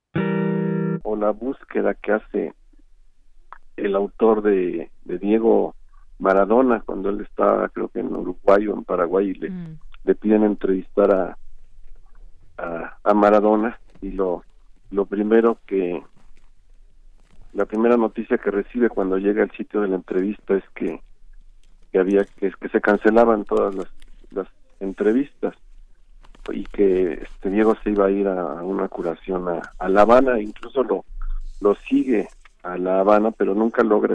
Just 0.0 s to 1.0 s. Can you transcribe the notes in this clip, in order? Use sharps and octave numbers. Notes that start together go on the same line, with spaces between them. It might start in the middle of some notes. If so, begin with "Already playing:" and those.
E3 G3 A#4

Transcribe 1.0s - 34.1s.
o la búsqueda que hace el autor de, de Diego Maradona cuando él estaba creo que en Uruguay o en Paraguay y le, mm. le piden entrevistar a, a, Maradona y lo lo primero que la primera noticia que recibe cuando llega al sitio de la entrevista es que, que había que, que se cancelaban todas las, las entrevistas y que este Diego se iba a ir a, una curación a, a La Habana incluso lo lo sigue a La Habana, pero nunca logra